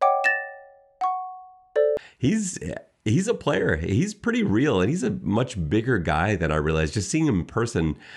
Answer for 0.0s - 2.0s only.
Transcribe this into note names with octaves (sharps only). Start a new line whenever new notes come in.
C#5 D#5 F#5 G5 D6
A6 A#6 E7
F#5 C#6
A4 C5 D5